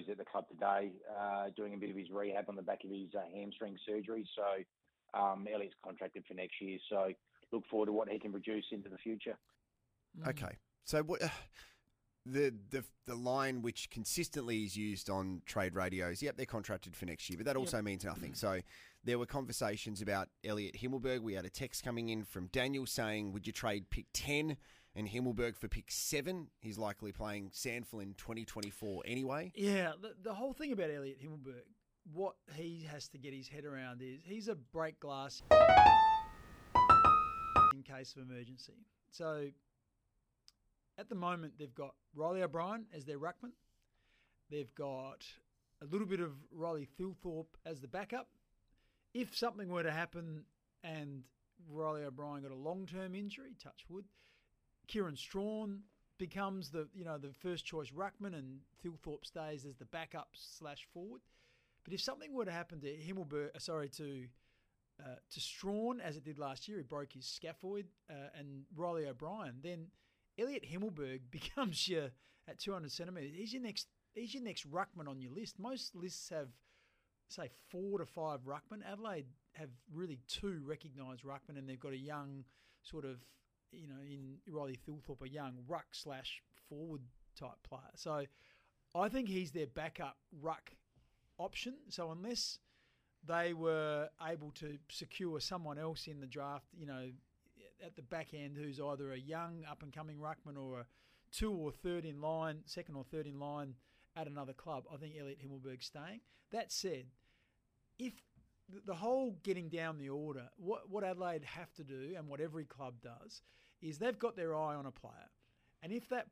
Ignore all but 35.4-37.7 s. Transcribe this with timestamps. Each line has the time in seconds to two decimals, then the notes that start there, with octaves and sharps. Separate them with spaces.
35.51 D#5
35.61 E5
35.69 F#5
35.77 G#5
35.86 A5
36.75 B5
36.90 E6
37.05 D#6
37.56 D#6